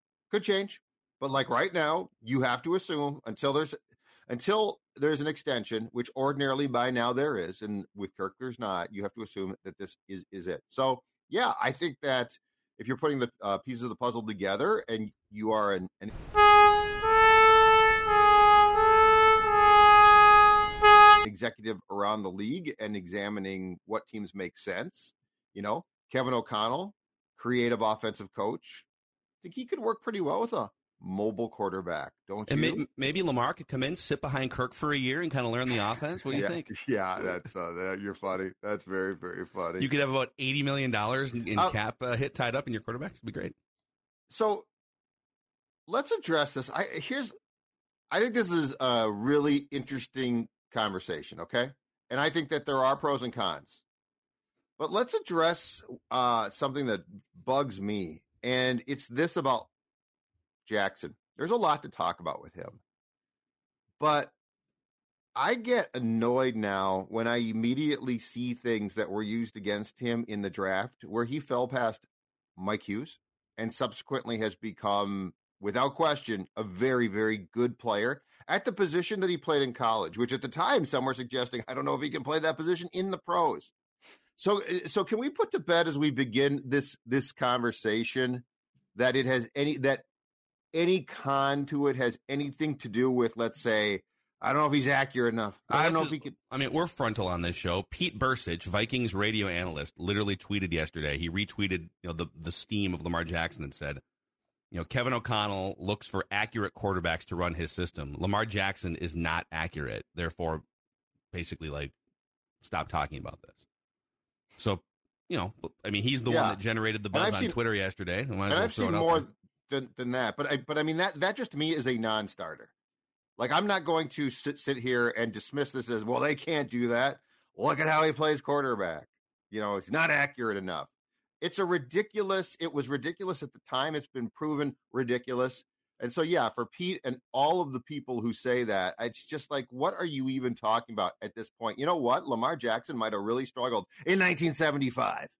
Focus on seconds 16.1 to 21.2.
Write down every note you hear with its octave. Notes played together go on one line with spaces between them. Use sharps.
G#4
A4
G#4
A4
G#4
G#4